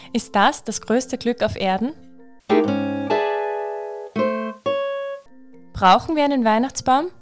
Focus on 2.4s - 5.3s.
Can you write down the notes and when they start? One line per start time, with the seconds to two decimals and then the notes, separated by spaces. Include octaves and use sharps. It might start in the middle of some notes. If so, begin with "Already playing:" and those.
2.49 A3 D#4 E4 G4 G#4 A#4
2.64 G#2 C#4
3.10 G#4 B4 D5 E5 G#5 A5
4.16 A3 C5
4.66 C#5